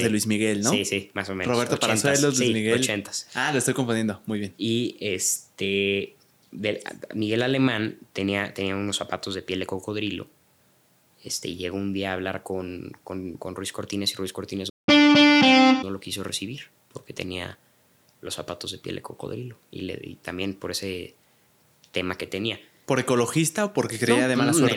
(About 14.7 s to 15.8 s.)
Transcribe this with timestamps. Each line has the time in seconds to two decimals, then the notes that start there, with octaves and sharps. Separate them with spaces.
14.89 D4
15.15 D4
15.42 C4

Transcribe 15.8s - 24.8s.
no lo quiso recibir porque tenía los zapatos de piel de cocodrilo. Y, le, y también por ese tema que tenía. ¿Por ecologista o porque creía No, de mala mm, suerte?